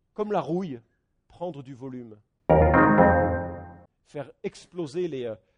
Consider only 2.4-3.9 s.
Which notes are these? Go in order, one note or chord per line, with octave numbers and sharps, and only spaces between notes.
D#2 A#4
F4
D#3 G#3 C4
F2 C4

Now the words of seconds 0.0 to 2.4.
comme la rouille, prendre du volume,